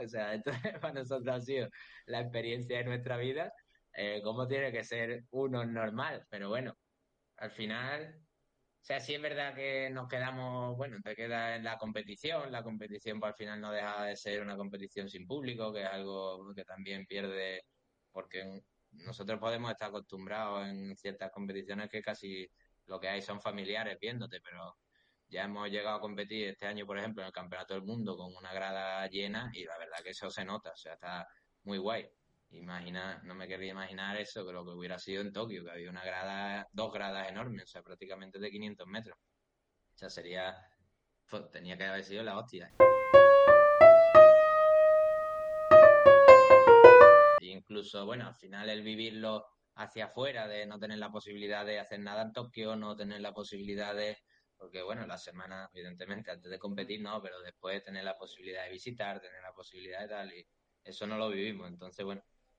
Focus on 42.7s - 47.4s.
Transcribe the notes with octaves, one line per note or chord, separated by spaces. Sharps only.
C5
C#5
D5
E5
D#5
D#5
D5
C#5
C5
C5
A#4
B4
D5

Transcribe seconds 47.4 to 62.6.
E incluso, bueno, al final el vivirlo hacia afuera, de no tener la posibilidad de hacer nada en Tokio, no tener la posibilidad de, porque bueno, la semana, evidentemente, antes de competir no, pero después tener la posibilidad de visitar, tener la posibilidad de tal, y eso no lo vivimos. Entonces, bueno,